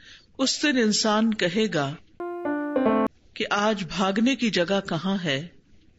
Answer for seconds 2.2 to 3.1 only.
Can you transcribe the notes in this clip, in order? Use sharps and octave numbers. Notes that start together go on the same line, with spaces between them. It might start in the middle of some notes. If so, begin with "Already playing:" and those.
Already playing: F4
D4
C4
A3